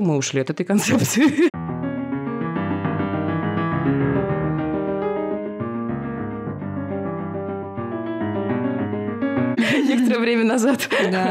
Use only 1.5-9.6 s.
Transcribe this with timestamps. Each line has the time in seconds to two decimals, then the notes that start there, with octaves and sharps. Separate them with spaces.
1.54 E2
1.68 B2
1.83 C#4
1.97 C#4
2.12 C#3
2.26 A#3
2.41 E3
2.56 G2
2.70 G2
2.85 G#1
2.99 G2
3.13 D#3
3.28 E3
3.43 G#2
3.57 E3
3.71 C#2
3.85 C#3
4.00 E1
4.15 G3
4.29 D#2
4.44 D#3
4.58 D#3
4.73 G3
4.87 G3
5.02 G#4
5.16 D#4
5.31 G#3
5.46 G#3
5.60 A#2
5.75 A#3
5.89 C#2
6.03 A#3
6.17 G#2
6.32 A#3
6.47 G1
6.61 G2
6.76 C#4
6.90 G3
7.05 E3
7.20 G2
7.34 G3
7.48 G3
7.63 G3
7.77 A#2
7.91 E4
8.06 E4
8.21 G#2
8.35 G3
8.49 B2
8.64 C#4
8.79 G#2
8.93 G#3
9.07 A#3
9.22 C#4
9.37 B2